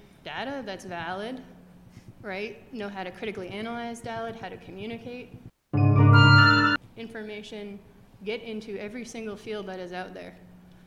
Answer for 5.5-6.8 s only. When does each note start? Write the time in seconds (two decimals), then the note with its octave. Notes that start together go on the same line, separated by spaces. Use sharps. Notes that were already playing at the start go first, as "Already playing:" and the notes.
5.73 G#2 C#3 D4 D#7
5.96 G#2 C#3 D4 A#4 D6
6.13 B5 F6
6.38 E6 F#6 A6